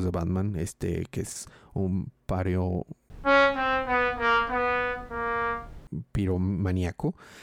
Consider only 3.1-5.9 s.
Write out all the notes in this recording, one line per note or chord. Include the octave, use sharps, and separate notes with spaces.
C#4
C4
B3
A#3
B3
A#3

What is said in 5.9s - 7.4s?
piromaníaco.